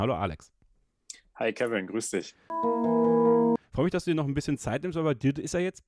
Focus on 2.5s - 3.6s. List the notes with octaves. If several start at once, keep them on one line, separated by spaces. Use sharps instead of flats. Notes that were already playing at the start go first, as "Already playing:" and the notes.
Already playing: E4
A#3
E3
E3
A#3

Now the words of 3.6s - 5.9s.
Freue mich, dass du dir noch ein bisschen Zeit nimmst, aber dir ist ja jetzt